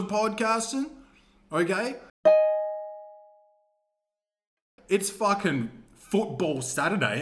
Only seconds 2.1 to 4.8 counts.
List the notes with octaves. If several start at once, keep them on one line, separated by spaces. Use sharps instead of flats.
D#5 G#5